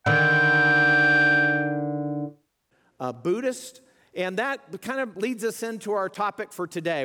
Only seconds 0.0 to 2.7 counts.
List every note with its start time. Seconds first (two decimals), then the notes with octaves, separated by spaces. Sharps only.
0.06 D3 D#3 G5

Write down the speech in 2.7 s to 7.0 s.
uh, Buddhist. And that kind of leads us into our topic for today.